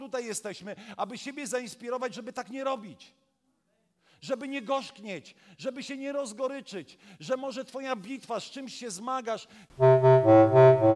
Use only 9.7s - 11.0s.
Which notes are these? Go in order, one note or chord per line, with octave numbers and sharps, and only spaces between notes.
C3
C3
A2
C3
A2